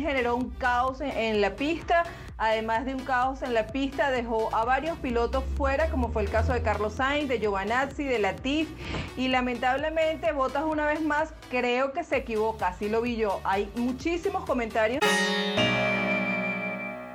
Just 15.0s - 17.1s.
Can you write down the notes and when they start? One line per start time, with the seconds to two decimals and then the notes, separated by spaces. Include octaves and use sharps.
15.02 F#3 G3 G#4 A#6
15.57 B1 D7 F7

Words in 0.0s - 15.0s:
generó un caos en, la pista, además de un caos en la pista dejó a varios pilotos fuera, como fue el caso de Carlos Sainz, de Giovanazzi, de Latif, y lamentablemente Bottas una vez más creo que se equivoca, así lo vi yo. Hay muchísimos comentarios